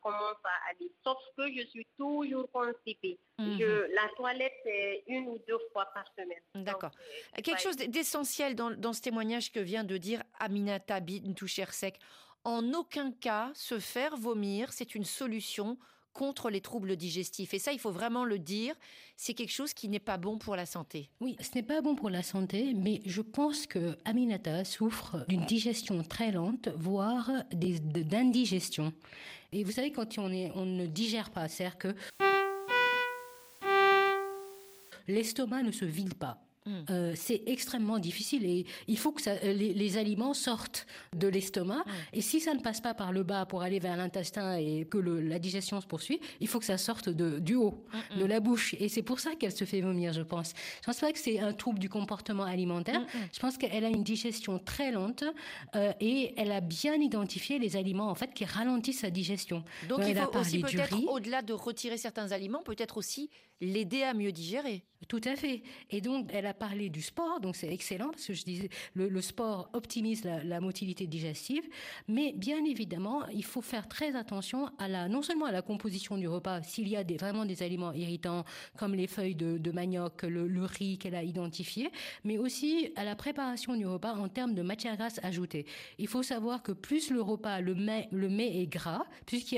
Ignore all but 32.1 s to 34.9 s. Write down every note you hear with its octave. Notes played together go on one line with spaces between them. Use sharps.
G4
B4
G4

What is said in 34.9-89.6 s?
l'estomac ne se vide pas. Hmm. Euh, c'est extrêmement difficile et il faut que ça, euh, les, aliments sortent de l'estomac. Hmm. Et si ça ne passe pas par le bas pour aller vers l'intestin et que le, la digestion se poursuit, il faut que ça sorte de, du haut, hmm, de la bouche. Et c'est pour ça qu'elle se fait vomir, je pense. Je pense pas que c'est un trouble du comportement alimentaire. Je pense qu'elle a une digestion très lente euh, et elle a bien identifié les aliments en fait qui ralentissent sa digestion. Donc, il faut aussi peut-être au-delà de retirer certains aliments, peut-être aussi l'aider à mieux digérer. Tout à fait. Et donc, elle a parlé du sport, donc c'est excellent parce que je disais, le, sport optimise la, motilité digestive, mais bien évidemment, il faut faire très attention à la, non seulement à la composition du repas, s'il y a des, vraiment des aliments irritants comme les feuilles de, manioc, le, riz qu'elle a identifié, mais aussi à la préparation du repas en termes de matière grasse ajoutée. Il faut savoir que plus le repas, le mets, le mets est gras, puisqu'il y